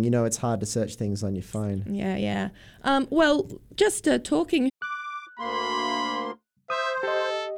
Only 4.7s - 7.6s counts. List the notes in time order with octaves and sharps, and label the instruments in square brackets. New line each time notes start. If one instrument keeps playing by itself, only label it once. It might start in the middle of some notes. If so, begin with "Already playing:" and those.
[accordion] D6 [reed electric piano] F#6
[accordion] D2 A#3 C6 [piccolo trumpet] B5
[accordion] C5 [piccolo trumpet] E5 [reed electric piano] D#6
[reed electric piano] G4 D#5 [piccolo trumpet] A4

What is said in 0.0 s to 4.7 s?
You know, it's hard to search things on your phone. Yeah, yeah. Um, well, just uh, talking.